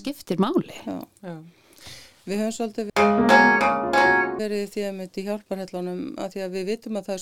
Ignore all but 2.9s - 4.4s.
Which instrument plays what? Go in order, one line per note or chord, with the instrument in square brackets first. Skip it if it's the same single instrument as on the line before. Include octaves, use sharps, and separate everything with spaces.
[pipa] C#3 [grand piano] G#3
[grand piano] A#3
[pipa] F#3 C#4
[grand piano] A#3
[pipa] C#3 [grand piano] C#4
[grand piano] F4
[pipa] F#3 C#4
[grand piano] F#4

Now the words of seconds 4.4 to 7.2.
verið því að myndi hjálparhellunum að því að við vitum að það er